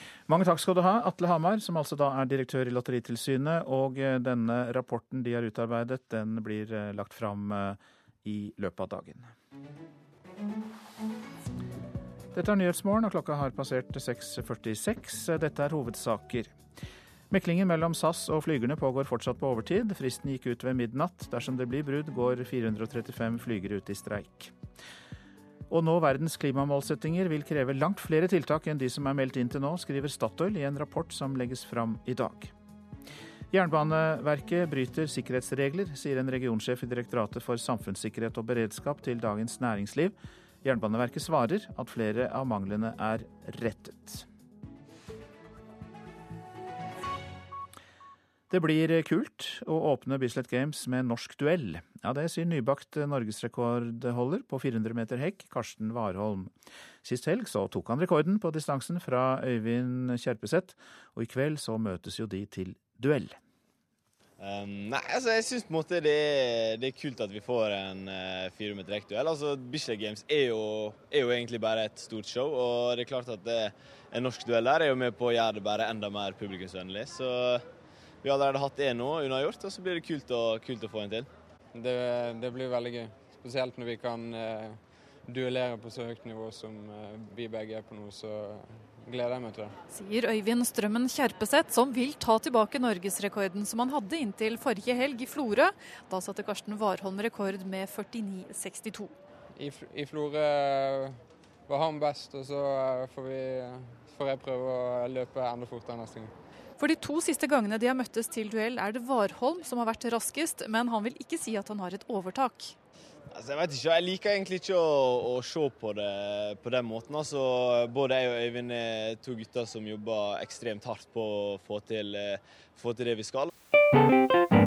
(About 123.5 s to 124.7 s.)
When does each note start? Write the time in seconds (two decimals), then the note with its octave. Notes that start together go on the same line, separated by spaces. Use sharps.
123.74 D5
123.93 C#3 B3 G#4 A4
124.09 C4 G4
124.30 F4 C5
124.51 F2 G#2 G#3 A#3 B3 D4